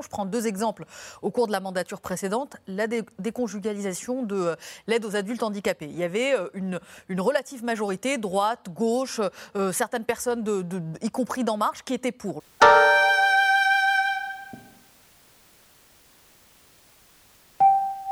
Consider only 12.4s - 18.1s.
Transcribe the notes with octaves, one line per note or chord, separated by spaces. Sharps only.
A4 A#4 D5 G5
G5